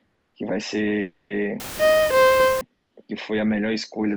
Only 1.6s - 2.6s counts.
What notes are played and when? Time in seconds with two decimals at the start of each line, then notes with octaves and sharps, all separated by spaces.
1.80 D#5
2.13 C5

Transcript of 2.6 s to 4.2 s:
que foi a melhor escolha